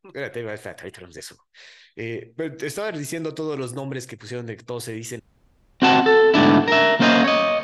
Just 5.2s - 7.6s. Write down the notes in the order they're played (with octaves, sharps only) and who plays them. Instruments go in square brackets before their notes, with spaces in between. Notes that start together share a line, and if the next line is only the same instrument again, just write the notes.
[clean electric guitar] C4 F#4 F#5 A5
A4
D2 G#2 B3 D4 E4
A#4 E5
A#3 C#4 C5 D#5
C#5 D#5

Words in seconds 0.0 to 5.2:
Espérate, espérate, ahorita hablamos de eso. Eh, pero te estaba diciendo todos los nombres que pusieron de que todos se dicen